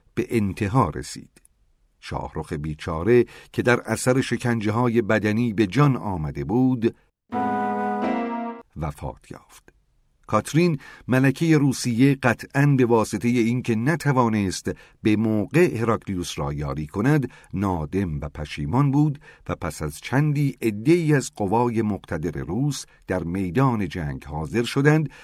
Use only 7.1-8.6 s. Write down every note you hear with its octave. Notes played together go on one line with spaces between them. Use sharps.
F2 A2 G#3 B3
A#3 C4 E4 E5